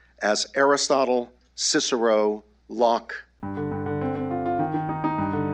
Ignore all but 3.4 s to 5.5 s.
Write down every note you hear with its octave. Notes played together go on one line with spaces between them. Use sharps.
G2
D3
G2
D3
C4
C4
F4
F4
D#3
D#3
D#4
D#4
G2
D3